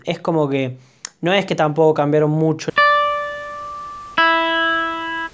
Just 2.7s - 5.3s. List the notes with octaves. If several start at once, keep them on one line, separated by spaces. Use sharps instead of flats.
D5
E4